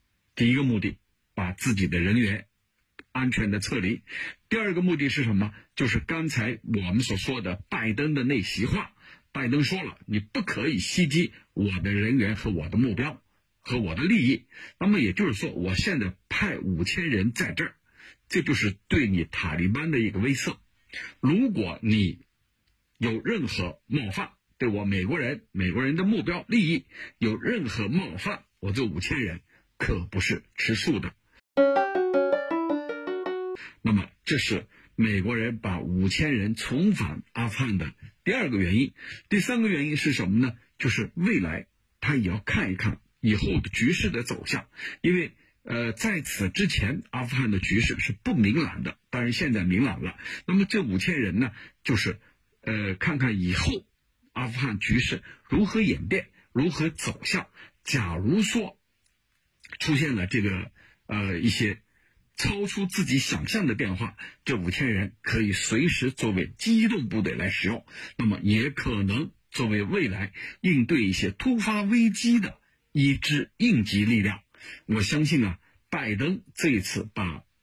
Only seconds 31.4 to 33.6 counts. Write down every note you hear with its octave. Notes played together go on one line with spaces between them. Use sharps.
C#4
G4
F#4
C#4
D5
E4
D4
A#4
F#4
F#4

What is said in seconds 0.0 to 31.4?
第一个目的，把自己的人员。安全的撤离。第二个目的是什么？就是刚才我们所说的拜登的那席话。拜登说了，你不可以袭击我的人员和我的目标和我的利益。那么也就是说，我现在派五千人在这儿，这就是对你塔利班的一个威慑。如果你有任何冒犯，对我美国人、美国人的目标利益有任何冒犯，我这五千人可不是吃素的。